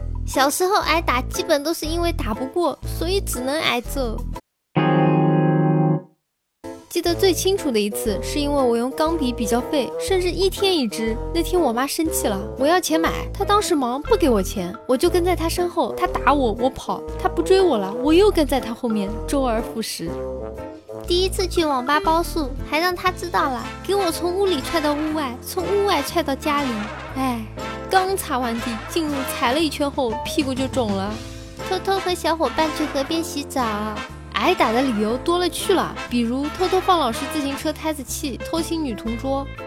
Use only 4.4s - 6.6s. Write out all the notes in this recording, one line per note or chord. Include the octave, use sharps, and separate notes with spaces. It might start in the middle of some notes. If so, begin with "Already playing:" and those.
D#3 F3 F#3 C4 G#4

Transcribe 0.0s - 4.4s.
小时候挨打基本都是因为打不过，所以只能挨揍。